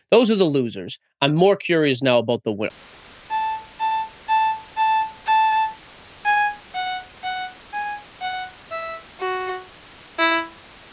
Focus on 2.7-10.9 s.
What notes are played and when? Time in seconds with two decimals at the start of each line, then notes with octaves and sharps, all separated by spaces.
3.30 A5
3.80 A5
4.29 A5
4.77 A5
5.27 A5
6.25 G#5
6.75 F#5
7.24 F#5
7.73 G#5
8.21 F#5
8.71 E5
9.20 F#4
10.19 E4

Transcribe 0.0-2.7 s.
Those are the losers. I'm more curious now about the win.